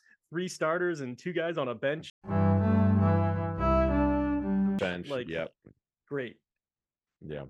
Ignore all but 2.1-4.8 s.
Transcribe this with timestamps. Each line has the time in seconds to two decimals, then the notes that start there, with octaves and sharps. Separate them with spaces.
2.25 G2 E3
2.60 G2 A3
3.00 E3
3.56 C2 E4
3.91 D4
4.42 G3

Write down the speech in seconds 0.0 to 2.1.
three starters and two guys on a bench.